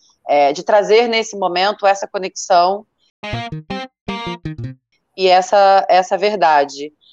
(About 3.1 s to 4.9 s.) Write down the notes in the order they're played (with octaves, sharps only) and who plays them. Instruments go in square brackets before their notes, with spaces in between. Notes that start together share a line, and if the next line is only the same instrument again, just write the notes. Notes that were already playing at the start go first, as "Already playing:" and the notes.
[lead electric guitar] G#3
[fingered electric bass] A#2 [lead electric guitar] A#3
[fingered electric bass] D#3
[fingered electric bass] G3 [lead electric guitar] C4
[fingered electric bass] G3 [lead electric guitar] A#3
[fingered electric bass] F3
D#3
A#2
C3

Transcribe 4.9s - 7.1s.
e essa, essa verdade.